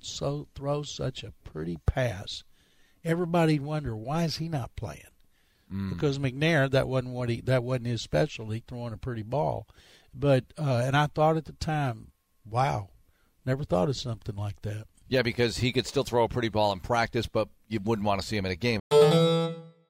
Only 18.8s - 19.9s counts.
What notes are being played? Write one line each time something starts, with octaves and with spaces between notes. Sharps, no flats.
D3
D#3
E3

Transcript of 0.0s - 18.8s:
so throw such a pretty pass everybody'd wonder why is he not playing? Mm. Because McNair, that wasn't what he that wasn't his specialty, throwing a pretty ball. But uh, and I thought at the time, wow, never thought of something like that. Yeah, because he could still throw a pretty ball in practice, but you wouldn't want to see him in a game